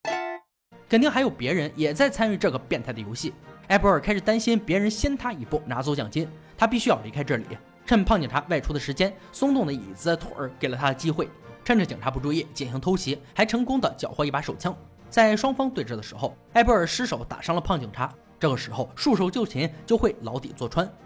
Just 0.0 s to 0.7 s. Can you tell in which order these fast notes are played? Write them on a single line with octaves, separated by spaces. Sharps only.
A5 E5 F4 F#5